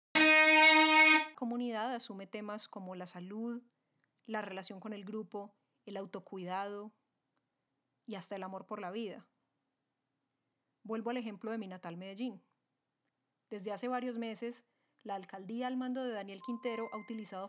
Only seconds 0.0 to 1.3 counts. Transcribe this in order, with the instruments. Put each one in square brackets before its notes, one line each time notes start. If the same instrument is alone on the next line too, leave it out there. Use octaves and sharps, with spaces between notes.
[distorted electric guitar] D#4